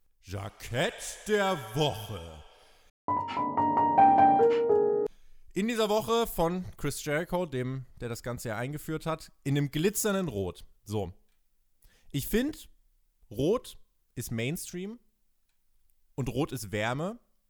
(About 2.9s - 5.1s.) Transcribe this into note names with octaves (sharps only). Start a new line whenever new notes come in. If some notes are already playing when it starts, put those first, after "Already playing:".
B5
A#5
B5
A#5
A#5
G5
G5
A#4
G#4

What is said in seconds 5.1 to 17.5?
In dieser Woche von Chris Jericho, dem, der das Ganze ja eingeführt hat, in einem glitzernden Rot. So. Ich finde, Rot ist Mainstream und Rot ist Wärme.